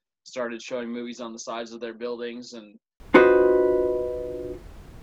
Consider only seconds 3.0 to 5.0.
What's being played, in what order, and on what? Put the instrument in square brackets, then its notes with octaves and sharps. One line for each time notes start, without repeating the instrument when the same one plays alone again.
[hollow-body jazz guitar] D4 F4 F#4 B4 C5 D#5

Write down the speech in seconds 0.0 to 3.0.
started showing movies on the sides of their buildings and